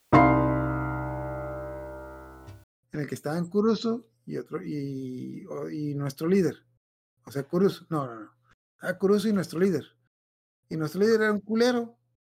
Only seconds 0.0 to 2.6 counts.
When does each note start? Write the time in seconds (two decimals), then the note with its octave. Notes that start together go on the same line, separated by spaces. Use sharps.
0.13 C2 D#4 F5 B5 C6 C7